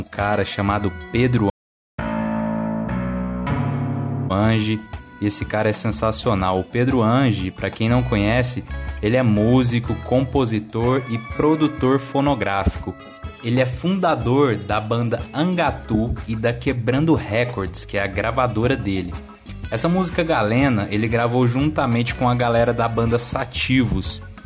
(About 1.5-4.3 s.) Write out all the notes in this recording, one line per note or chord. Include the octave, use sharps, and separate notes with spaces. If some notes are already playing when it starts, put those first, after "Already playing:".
A1
B1
G#2 C#3 A#3 B3